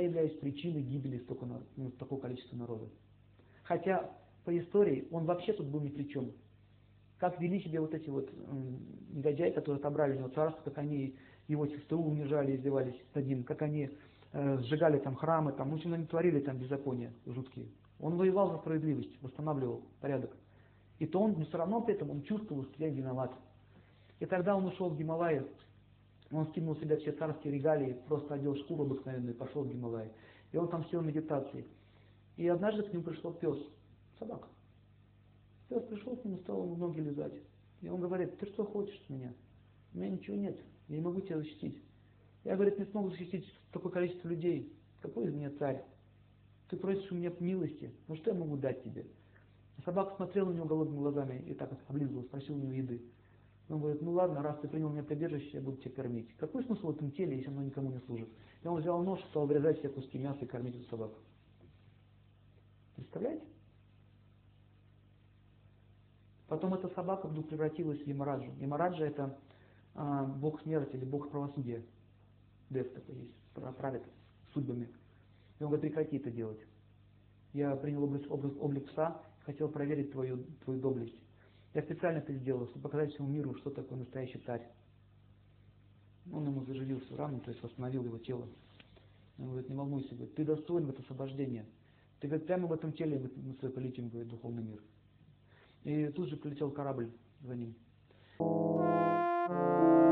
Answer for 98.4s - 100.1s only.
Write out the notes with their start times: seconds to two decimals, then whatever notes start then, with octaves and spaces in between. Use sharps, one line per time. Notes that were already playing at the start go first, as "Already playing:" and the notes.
Already playing: G#2 E3
98.79 F4
99.47 F2 D3 F3
99.80 E4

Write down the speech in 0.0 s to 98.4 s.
являюсь причиной гибели столько, ну, такого количества народа. Хотя по истории он вообще тут был ни при чем. Как вели себя вот эти вот негодяи, которые отобрали у него царство, как они его сестру унижали, издевались над ним, как они э, сжигали там храмы, там, в общем, они творили там беззакония жуткие. Он воевал за справедливость, восстанавливал порядок. И то он, но все равно при этом он чувствовал, что я виноват. И тогда он ушел в Гималайи, он скинул с себя все царские регалии, просто одел шкуру обыкновенную и пошел в Гималайи. И он там сел в медитации. И однажды к нему пришел пес, собака. Пес пришел к нему, стал ему ноги лизать. И он говорит, ты что хочешь от меня? У меня ничего нет, я не могу тебя защитить. Я, говорит, не смогу защитить такое количество людей. Какой из меня царь? Ты просишь у меня милости, ну что я могу дать тебе? Собака смотрела на него голодными глазами и так облизывала, спросил у него еды. Он говорит, ну ладно, раз ты принял меня прибежище, я буду тебя кормить. Какой смысл в этом теле, если оно никому не служит? И он взял нож, стал обрезать все куски мяса и кормить эту собаку. Представляете? Потом эта собака вдруг превратилась в Ямараджу. Ямараджа это а, бог смерти или бог правосудия. Дев такой есть, правит судьбами. И он говорит, прекрати это делать. Я принял облик, облик, облик пса, хотел проверить твою, твою доблесть. Я специально это сделал, чтобы показать всему миру, что такое настоящий царь. Он ему заживил всю рану, то есть восстановил его тело. Он говорит, не волнуйся, ты достоин в это освобождение. Ты говорит, прямо в этом теле мы, мы с тобой полетим, говорит, духовный мир. И тут же прилетел корабль за ним.